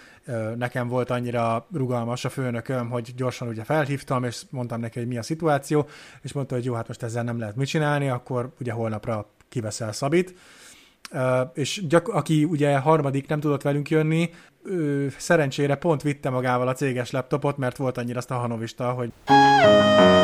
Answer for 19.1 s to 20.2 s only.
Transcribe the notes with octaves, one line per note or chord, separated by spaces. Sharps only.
C#3 G#5
G#2 D#5
G#2
F#2